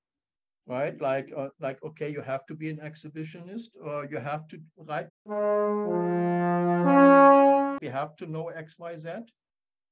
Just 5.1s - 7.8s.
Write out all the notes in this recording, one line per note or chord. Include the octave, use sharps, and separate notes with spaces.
G#3
F3
C#4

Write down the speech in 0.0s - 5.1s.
right? Like, uh, like okay, you have to be an exhibitionist, or you have to, right?